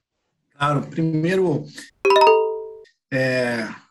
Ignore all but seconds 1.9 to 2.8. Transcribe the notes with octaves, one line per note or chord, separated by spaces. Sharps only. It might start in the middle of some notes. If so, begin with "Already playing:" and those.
G4
B5
D#5
A#5
A4